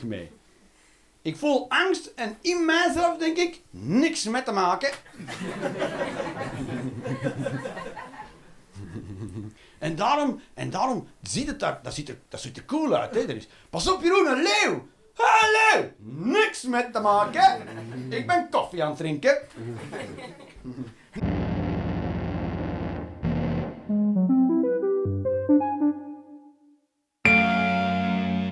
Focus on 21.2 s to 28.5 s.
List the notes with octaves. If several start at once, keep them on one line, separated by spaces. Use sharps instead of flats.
A#1 E2 G2
F1 E3 A#3 B3
G#3
F#3
C4
E4
B4
G4
G2
C5
D4
G#5
D4
F#2 A3 F5 D7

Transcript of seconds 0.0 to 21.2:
mee. Ik voel angst en in mijzelf denk ik, niks met te maken. En daarom, en daarom ziet het daar, dat ziet er, dat ziet er cool uit. Hè? Er is, pas op Jeroen, een leeuw! Hallo! Niks met te maken. Ik ben koffie aan het drinken. En